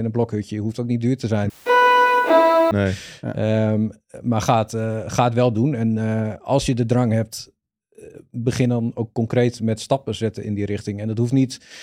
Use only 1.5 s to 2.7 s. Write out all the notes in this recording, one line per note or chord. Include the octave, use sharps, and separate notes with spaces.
B4
E4